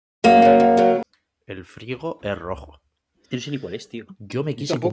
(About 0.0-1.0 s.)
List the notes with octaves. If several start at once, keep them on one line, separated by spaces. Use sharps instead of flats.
F#2 A#3
C#3 F#3
F#2
C#3 F#3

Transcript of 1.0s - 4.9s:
El frigo es rojo. No sé ni cuál es, tío. Yo me quise tampoco.